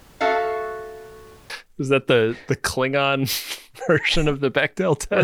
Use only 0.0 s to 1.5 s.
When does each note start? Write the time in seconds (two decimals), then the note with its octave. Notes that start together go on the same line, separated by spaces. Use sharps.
0.21 F#4 A4 E5 F5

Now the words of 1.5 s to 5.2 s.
Is that the the Klingon version of the Bechdel test?